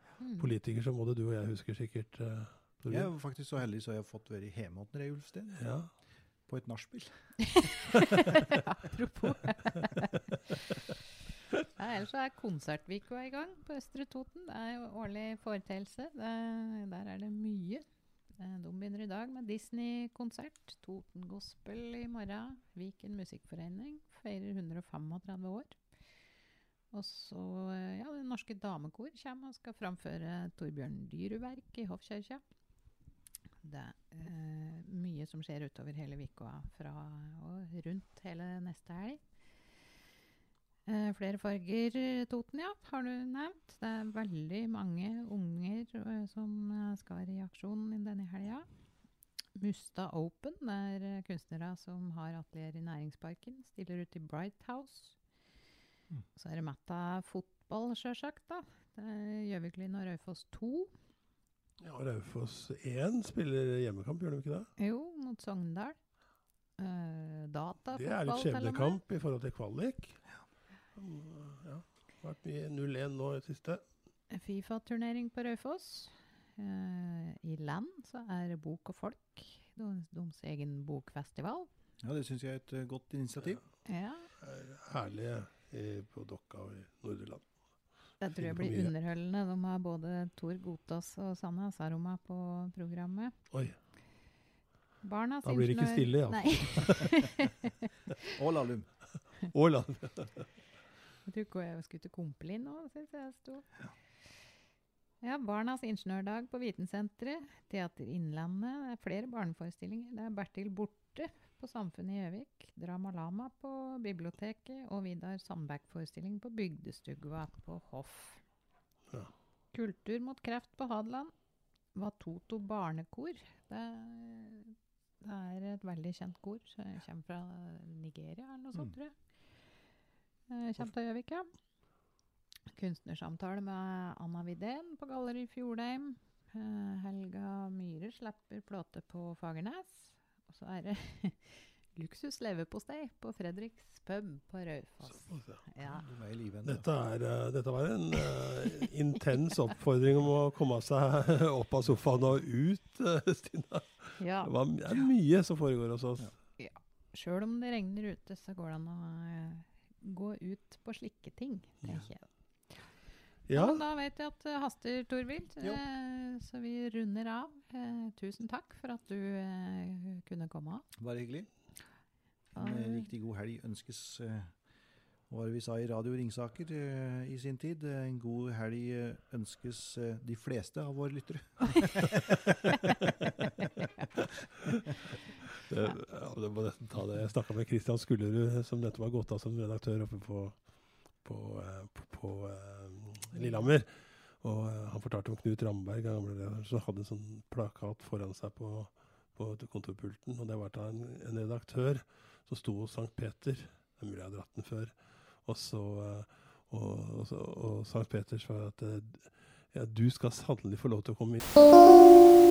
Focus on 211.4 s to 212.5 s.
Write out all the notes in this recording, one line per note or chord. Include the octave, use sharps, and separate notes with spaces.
D4
F4
F#4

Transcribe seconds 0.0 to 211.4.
Mm. Politiker som både du og jeg husker sikkert. eh, Jeg er faktisk så heldig så jeg har fått være hjemme hos Reiulf Steen. Ja. på et nachspiel. Apropos. ja, ellers er Konsertvika i gang på Østre Toten. Det er jo årlig foreteelse. Der er det mye. Eh, De begynner i dag med Disney-konsert. Toten Gospel i morgen. Viken Musikkforening feirer 135 år. Og så eh, ja, Det Norske Damekor kommer og skal framføre Torbjørn Dyrud-verk i Hoffkirka. Det er eh, mye som skjer utover hele uka fra og rundt hele neste helg. Eh, flere farger eh, Toten, ja, har du nevnt. Det er veldig mange unger eh, som eh, skal være i aksjon denne helga. Musta Open, det er kunstnere som har atelier i Næringsparken. Stiller ut i Bright House. Så er det Matta fotball, sjølsagt. da. Det er Gjøviklyn og Raufoss 2. Ja, Raufoss 1 spiller hjemmekamp, gjør de ikke det? Jo, mot Sogndal. Uh, data, Det er litt med. skjebnekamp i forhold til kvalik. Mm, Ja, vært mye 0-1 nå i det siste. Fifa-turnering på Raufoss. Uh, I land så er Bok og folk, deres, egen bokfestival. Ja, Det syns jeg er et uh, godt initiativ. Ja, Er herlige i, på Dokka og i Nordre Land. Det tror jeg blir underholdende. De har både Tor Gotaas og Sanna Saroma på programmet. Oi. Barnas Da blir det ikke stille, ja. Nei. Og Lahlum. Og. Jeg tror ikke jeg skulle til Kompli nå, syns jeg sto. Ja, Barnas ingeniørdag på Vitensenteret. Teater Innlandet. Det er flere barneforestillinger. Det er Bertil Borte på Samfunnet i Gjøvik. Drama Lama på biblioteket. Og Vidar Sandberg-forestilling på Bygdestugva på Hoff. Ja. Kultur mot kreft på Hadeland. Vatoto barnekor. Det er Det er et veldig kjent kor. kommer fra Nigeria eller noe sånt, Mm. tror jeg. Eh, kommer til Gjøvik, ja. Kunstnersamtale med Anna Widén på Galleri Fjordheim. Eh, Helga Myhre slipper plate på Fagernes. Og så er det luksus leverpostei på Fredriks pub på Raufoss. Ja. Ja. Dette, er, eh, dette var en uh, intens oppfordring om å komme seg opp av sofaen og ut, Stina. ja. Det, var, det er mye som foregår hos oss. Sjøl om det regner ute, så går det an å gå ut på slike ting, tenker jeg. Ja, Ja, da vet jeg at det haster, Torvild. Eh, så vi runder av. Eh, tusen takk for at du eh, kunne komme. Bare hyggelig. En riktig god helg ønskes, eh, var det vi sa i Radio Ringsaker eh, i sin tid. Eh, En god helg eh, ønskes de fleste av våre lyttere. det, ja, det må nesten ta det. Jeg snakka med Christian Skullerud, som nettopp har gått av som redaktør oppe på, på, på, på eh, Lillehammer. Og han fortalte om Knut Ramberg, gamle leder, som hadde en sånn plakat foran seg på, på kontorpulten. Og det var da en, en redaktør som sto hos Sankt Peter. Det er mulig jeg har dratt den før. Og så eh, og, og, og Sankt Peter var at eh, ja, du skal sannelig få lov til å komme